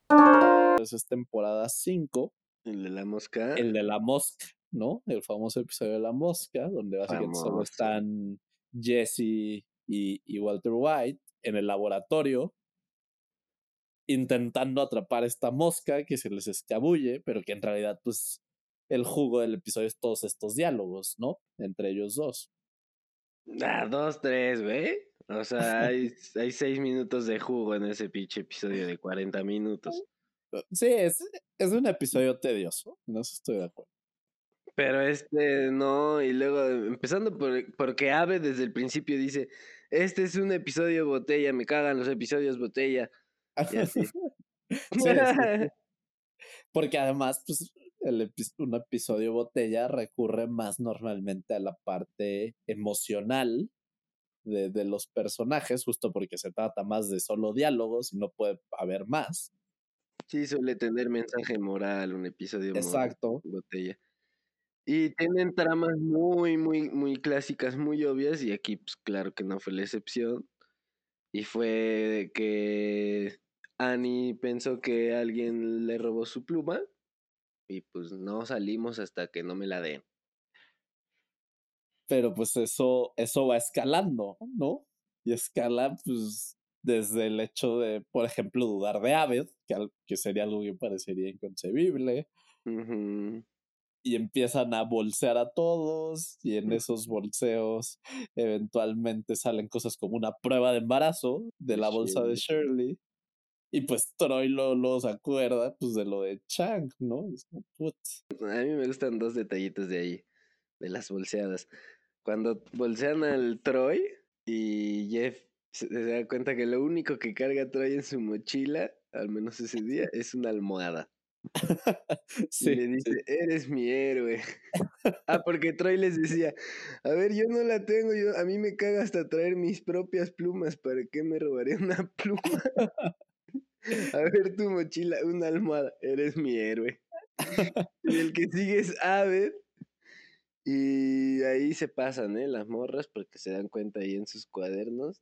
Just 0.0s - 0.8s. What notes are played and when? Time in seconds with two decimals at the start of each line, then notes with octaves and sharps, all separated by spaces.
0.10 D4
0.18 C#4
0.26 C5
0.33 A#4
0.41 F4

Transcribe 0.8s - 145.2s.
vez es temporada 5. El de la mosca. El de la mosca, ¿no? El famoso episodio de la mosca, donde básicamente solo están Jesse y, y Walter White en el laboratorio intentando atrapar esta mosca que se les escabulle, pero que en realidad, pues, el jugo del episodio es todos estos diálogos, ¿no? Entre ellos dos. Ah, dos, tres, güey. O sea, hay, hay seis minutos de jugo en ese pinche episodio de 40 minutos. Sí, es, es un episodio tedioso, no estoy de acuerdo. Pero este no, y luego empezando por, porque Ave desde el principio dice, este es un episodio botella, me cagan los episodios botella. Porque además, pues, un episodio botella recurre más normalmente a la parte emocional de, de, los personajes, justo porque se trata más de solo diálogos y no puede haber más. Sí, suele tener mensaje moral, un episodio Exacto. botella. Y tienen tramas muy, muy, muy clásicas, muy obvias, y aquí, pues claro que no fue la excepción. Y fue que Annie pensó que alguien le robó su pluma y pues no salimos hasta que no me la den. Pero pues eso, eso va escalando, ¿no? Y escala pues desde el hecho de, por ejemplo, dudar de Aved, que, que sería algo que parecería inconcebible. Y empiezan a bolsear a todos y en esos bolseos eventualmente salen cosas como una prueba de embarazo de la bolsa de Shirley Y pues Troy lo, lo se acuerda pues de lo de Chang, ¿no? A mí me gustan dos detallitos de ahí, de las bolseadas. Cuando bolsean al Troy y Jeff se, da cuenta que lo único que carga Troy en su mochila, al menos ese día, es una almohada. sí, y le dice, eres mi héroe. ah, porque Troy les decía, a ver, yo no la tengo, yo, a mí me caga hasta traer mis propias plumas, ¿para qué me robaré una pluma? A ver tu mochila, una almohada, eres mi héroe. y el que sigue es Aved. Y ahí se pasan, ¿eh? Las morras porque se dan cuenta ahí en sus cuadernos